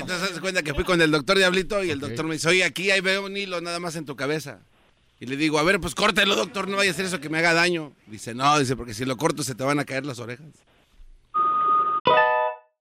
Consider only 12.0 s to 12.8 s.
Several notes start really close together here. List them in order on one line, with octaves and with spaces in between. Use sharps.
B4 D#5 F#5 A5